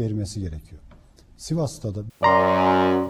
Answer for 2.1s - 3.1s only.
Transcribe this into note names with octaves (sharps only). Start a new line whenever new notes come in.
F#2 D5 A#5 C6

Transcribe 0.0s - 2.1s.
vermesi gerekiyor. Sivas'ta da